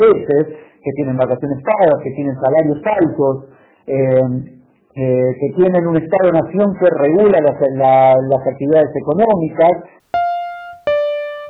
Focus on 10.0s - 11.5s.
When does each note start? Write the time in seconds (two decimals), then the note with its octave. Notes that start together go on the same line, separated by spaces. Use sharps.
10.14 F5
10.87 D5